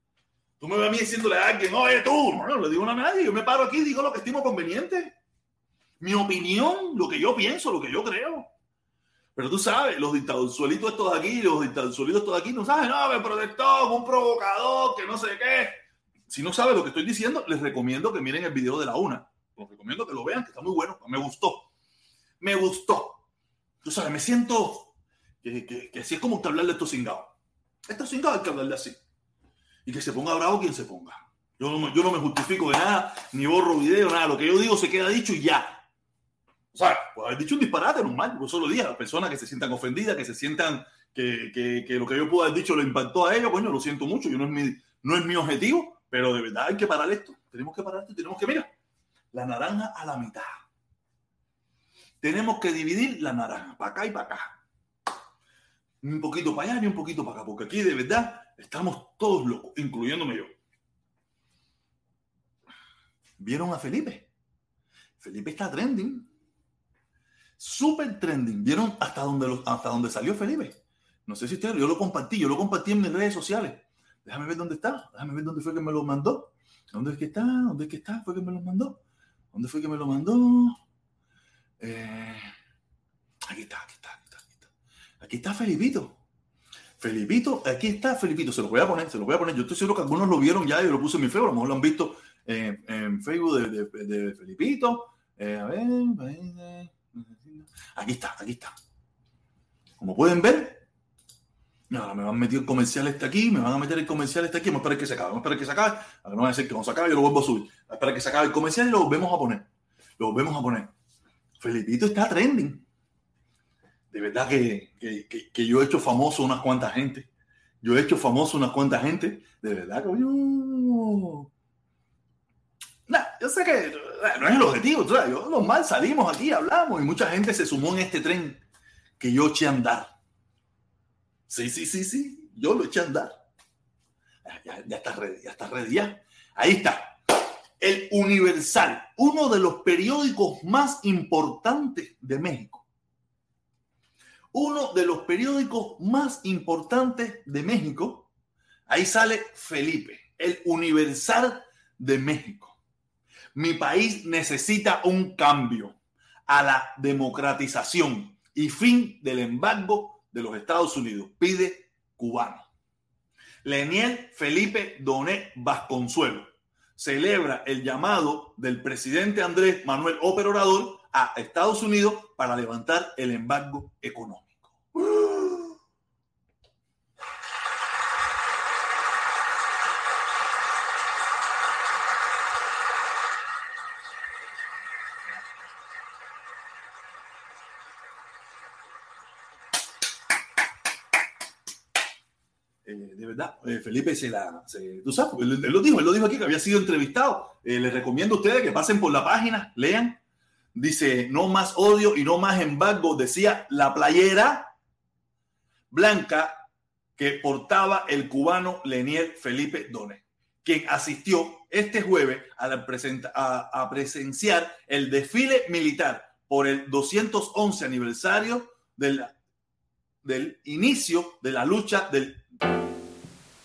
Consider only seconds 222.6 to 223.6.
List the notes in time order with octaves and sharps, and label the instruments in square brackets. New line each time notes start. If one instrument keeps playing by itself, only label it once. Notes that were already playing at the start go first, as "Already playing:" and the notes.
[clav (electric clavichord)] F2 F3 B3 G4 A4 D5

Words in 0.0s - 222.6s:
Tú me ves a mí diciéndole a alguien, oye tú, no, no le digo a nadie, yo me paro aquí y digo lo que estimo conveniente. Mi opinión, lo que yo pienso, lo que yo creo. Pero tú sabes, los dictadurzuelitos estos de aquí, los dictadurzuelitos estos de aquí, no saben, no, me protestó, un provocador, que no sé qué. Si no sabes lo que estoy diciendo, les recomiendo que miren el video de la una. Les recomiendo que lo vean, que está muy bueno, me gustó. Me gustó. Tú sabes, me siento que, que, que así es como usted hablarle a estos cingados. Estos cingados hay que hablarle así y que se ponga bravo quien se ponga. Yo no, yo no me justifico de nada, ni borro video, nada. Lo que yo digo se queda dicho y ya. O sea, puedo haber dicho un disparate normal, yo solo dije a las personas que se sientan ofendidas, que se sientan que, que, lo que yo puedo haber dicho lo impactó a ellos, coño, lo siento mucho, yo no es mi, no es mi objetivo, pero de verdad hay que parar esto. Tenemos que parar esto y tenemos que, mira, la naranja a la mitad. Tenemos que dividir la naranja, para acá y para acá un poquito para allá y un poquito para acá, porque aquí de verdad estamos todos locos, incluyéndome yo. ¿Vieron a Felipe? Felipe está trending. Súper trending. ¿Vieron hasta dónde, hasta dónde salió Felipe? No sé si ustedes, yo lo compartí, yo lo compartí en mis redes sociales. Déjame ver dónde está, déjame ver dónde fue que me lo mandó. ¿Dónde es que está? ¿Dónde es que está? ¿Fue que me lo mandó? ¿Dónde fue que me lo mandó? Eh, aquí está, aquí está. Aquí está Felipito. Felipito, aquí está Felipito. Se lo voy a poner, se lo voy a poner. Yo estoy seguro que algunos lo vieron ya y lo puse en mi Facebook. A lo mejor lo han visto en Facebook de, Felipito. Eh, a ver, aquí está, aquí está. Como pueden ver, ahora me van a meter el comercial este aquí, me van a meter el comercial este aquí. Vamos a esperar que se acabe, vamos a esperar que se acabe. A no va a decir que no se acabe, yo lo vuelvo a subir. Vamos a esperar que se acabe el comercial y lo volvemos a poner. Lo volvemos a poner. Felipito está trending de verdad que, que, que, yo he hecho famoso unas cuantas gente. Yo he hecho famoso unas cuantas gente. De verdad que yo... Nah, yo sé que no es el objetivo. Yo normal salimos aquí, hablamos y mucha gente se sumó en este tren que yo eché a andar. Sí, sí, sí, sí. Yo lo eché a andar. Ya, ya está ready, ya está ready, ya. Ahí está. El Universal, uno de los periódicos más importantes de México uno de los periódicos más importantes de México. Ahí sale Felipe, el Universal de México. Mi país necesita un cambio. a la democratización y fin del embargo de los Estados Unidos, pide cubano. Leniel Felipe Donet Vasconsuelo celebra el llamado del presidente Andrés Manuel Operador a Estados Unidos para levantar el embargo económico. Eh, Felipe se la, tú sabes, él, lo dijo, él lo dijo aquí que había sido entrevistado. Eh, les recomiendo a ustedes que pasen por la página, lean. Dice, no más odio y no más embargo, decía la playera blanca que portaba el cubano Lenier Felipe Done, quien asistió este jueves a, a, presenciar el desfile militar por el 211 aniversario del, del inicio de la lucha del